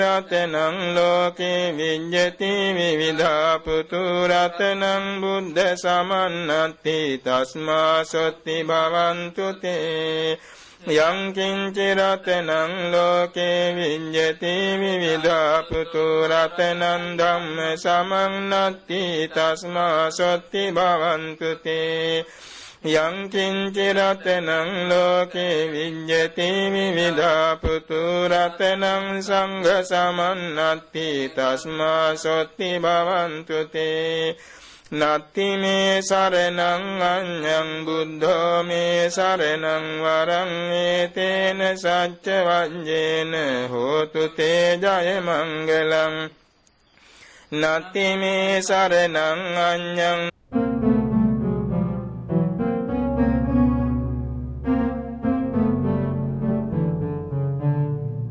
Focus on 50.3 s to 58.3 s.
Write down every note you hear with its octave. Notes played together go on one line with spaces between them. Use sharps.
C#2 B2 A#3 C4
A3 B3
G3 A3
F#3 G#3
F3 G3
E3 F#3
A#3 C4
C#2 B2 B3 C#4
A#3 C4
B3 C#4
A#3 C4
F#1 F#2 C#3 A#3 C4
A3 B3
G3 A3
G3 A3
D3 E3
D3
C#3
B1 A#2 D3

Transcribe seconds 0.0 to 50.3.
රතනං ලෝකේ විඤ්ඤති විවිධා පුතු රතනං බුද්ධ සමන්නති තස්මා සොත්ති භවන්තු තේ. යං කිංචි රතනං ලෝකේ විඤ්ඤති විවිධා පුතු රතනං ධම්ම සමන්නති තස්මා සොත්ති භවන්තු තේ. යං කිංචි රතනං ලෝකේ විඤ්ඤති විවිධා පුතු රතනං සංඝ සමන්නත්ති තස්මා සොත්ති භවන්තු තේ නත්ති මේ සරණං අඤ්ඤං බුද්ධෝ මේ සරණං වරං ඒතේන සච්ච වඤ්ඤේන හෝතු තේ ජය මංගලං නත්ති මේ සරණං අඤ්ඤං